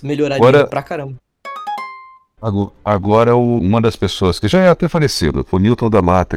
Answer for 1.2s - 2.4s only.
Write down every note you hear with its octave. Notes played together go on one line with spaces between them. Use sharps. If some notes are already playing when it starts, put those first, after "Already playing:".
C#5
D#6
G#5
C6